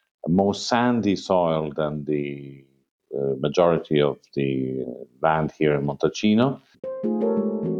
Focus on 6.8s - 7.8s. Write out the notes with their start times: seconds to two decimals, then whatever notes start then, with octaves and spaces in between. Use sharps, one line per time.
6.84 C5
7.03 A3 D#4 F4 G#4
7.20 A3 G4 A4 A#4 C#5
7.37 G#3
7.63 E3 C4 F#4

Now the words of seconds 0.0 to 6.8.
a more sandy soil than the uh, majority of the land here in Montalcino.